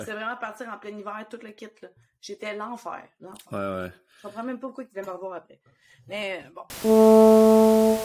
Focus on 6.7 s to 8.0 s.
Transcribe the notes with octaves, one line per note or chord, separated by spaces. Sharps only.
A3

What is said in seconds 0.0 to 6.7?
laissé vraiment partir en plein hiver, tout le kit, là. J'étais l'enfer, l'enfer. Ouais, ouais. Je comprends même pas pourquoi ils devaient me revoir après. Mais, bon.